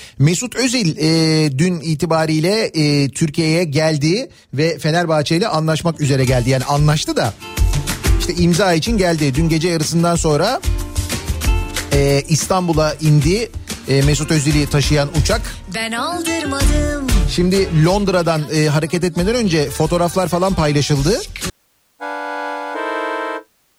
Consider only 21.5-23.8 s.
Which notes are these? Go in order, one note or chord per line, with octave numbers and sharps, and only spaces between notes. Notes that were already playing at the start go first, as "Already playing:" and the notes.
D4 B4 F5 F#5 G#5
D#4 E4 A4 A#4 C5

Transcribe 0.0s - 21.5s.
Mesut Özil e, dün itibariyle e, Türkiye'ye geldi ve Fenerbahçe ile anlaşmak üzere geldi. Yani anlaştı da işte imza için geldi. Dün gece yarısından sonra e, İstanbul'a indi e, Mesut Özil'i taşıyan uçak. Ben aldırmadım Şimdi Londra'dan e, hareket etmeden önce fotoğraflar falan paylaşıldı.